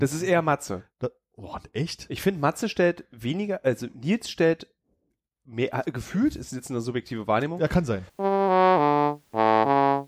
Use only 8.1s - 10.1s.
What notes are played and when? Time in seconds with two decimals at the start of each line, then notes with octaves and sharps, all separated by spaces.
8.20 G3
8.48 F#3
8.78 D3
9.36 A2
9.66 C#3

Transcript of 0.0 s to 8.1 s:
das ist eher Matze. Da, oh, echt? Ich finde, Matze stellt weniger, also Nils stellt mehr, gefühlt, ist jetzt eine subjektive Wahrnehmung, Ja, kann sein.